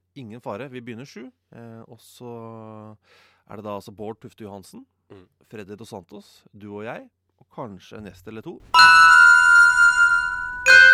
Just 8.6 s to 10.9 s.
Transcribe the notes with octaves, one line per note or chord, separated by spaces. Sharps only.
B5 E6 F#6
F6
C5 F#6 G6 D#7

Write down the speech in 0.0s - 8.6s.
Ingen fare. Vi begynner sju. Eh, og så er det da altså Bård Tufte Johansen, Mm. Freddy Dos Santos, du og jeg. Og kanskje en gjest eller to.